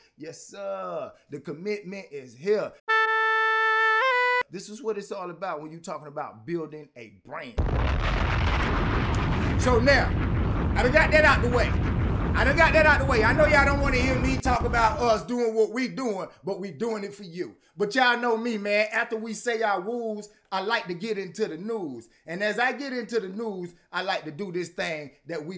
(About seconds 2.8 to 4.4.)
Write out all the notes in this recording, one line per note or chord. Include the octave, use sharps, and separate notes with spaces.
A4
A4
C5
B4